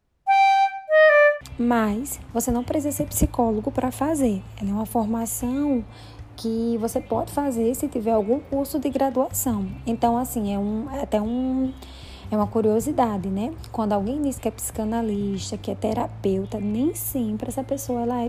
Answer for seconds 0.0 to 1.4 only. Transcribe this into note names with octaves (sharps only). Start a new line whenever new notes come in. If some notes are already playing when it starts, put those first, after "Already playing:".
G5
D#5
D5